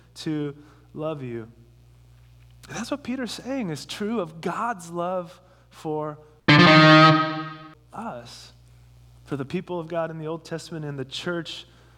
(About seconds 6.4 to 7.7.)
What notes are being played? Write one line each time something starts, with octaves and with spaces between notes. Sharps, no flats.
D3
F3
D#3